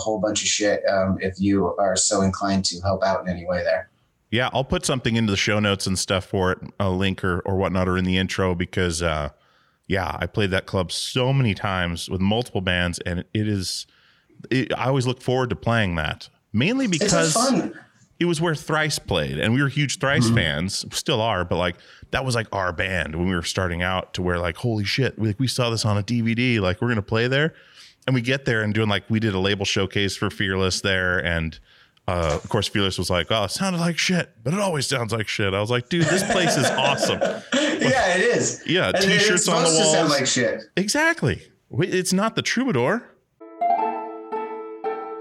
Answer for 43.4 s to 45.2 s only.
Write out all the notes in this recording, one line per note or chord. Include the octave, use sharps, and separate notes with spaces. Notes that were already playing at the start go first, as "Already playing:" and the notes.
Already playing: E4 A4
F5
G5
E4 A4 A5
E4 A4 A5
E4 A4 G5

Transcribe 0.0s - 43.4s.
whole bunch of shit um, if you are so inclined to help out in any way there. Yeah, I'll put something into the show notes and stuff for it, a link or, or whatnot, or in the intro because, uh, yeah, I played that club so many times with multiple bands, and it is. It, I always look forward to playing that, mainly It's because fun. It was where Thrice played, and we were huge Thrice fans, still are, but like that was like our band when we were starting out. To where like, holy shit, we, like, we saw this on a DVD, like we're gonna play there, and we get there and doing like we did a label showcase for Fearless there, and uh, of course Fearless was like, oh, it sounded like shit, but it always sounds like shit. I was like, dude, this place is awesome. yeah, it is. Yeah, And t-shirts on the to sound walls. like shit. Exactly. It's not the troubadour,